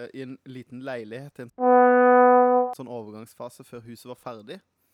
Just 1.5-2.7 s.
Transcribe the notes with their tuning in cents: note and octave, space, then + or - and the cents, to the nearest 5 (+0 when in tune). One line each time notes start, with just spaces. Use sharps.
B3 +10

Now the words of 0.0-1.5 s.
i en liten leilighet i en